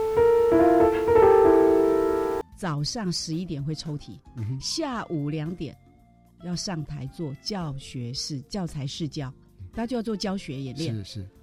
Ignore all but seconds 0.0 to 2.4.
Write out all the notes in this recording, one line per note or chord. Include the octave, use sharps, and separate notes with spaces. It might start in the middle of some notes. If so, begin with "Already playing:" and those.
Already playing: A4
A#4
E4
F4
A4
A#4
A4
G4
E4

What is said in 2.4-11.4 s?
早上十一点会抽题，嗯、下午两点。要上台做教学式教材试教，他就要做教学演练。是是。